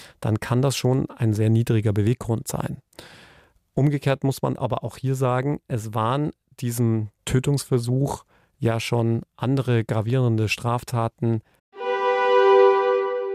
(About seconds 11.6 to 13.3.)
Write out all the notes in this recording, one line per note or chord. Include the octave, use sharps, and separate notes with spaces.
G4 B4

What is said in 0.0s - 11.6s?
dann kann das schon ein sehr niedriger Beweggrund sein. Umgekehrt muss man aber auch hier sagen, es waren diesem Tötungsversuch ja schon andere gravierende Straftaten